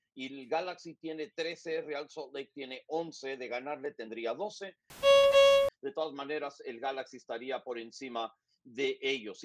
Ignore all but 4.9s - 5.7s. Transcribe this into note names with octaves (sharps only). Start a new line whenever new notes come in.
C#5
C#5